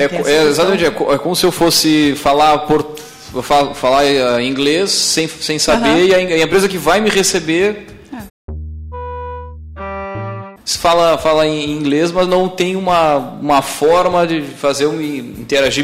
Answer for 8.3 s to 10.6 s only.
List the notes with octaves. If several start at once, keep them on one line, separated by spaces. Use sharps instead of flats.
D#2
B4
G3 D5
A2